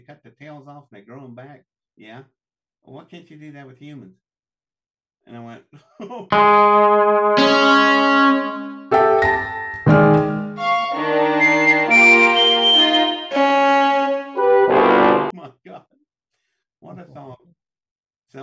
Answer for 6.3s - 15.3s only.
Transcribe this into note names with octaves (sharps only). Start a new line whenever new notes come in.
G#3
C#4
G4 A4 E5 G5
A5 A#6
D#3 G#3 D5 F6
F5 C#6
D#3 D4
C7
A#3 F4 G4 D7
G7
D#4 F4
C#4
G4 B4
G1 C2 B2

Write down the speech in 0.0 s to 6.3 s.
cut the tails off and they grow them back? Yeah. Well, why can't you do that with humans? And I went, oh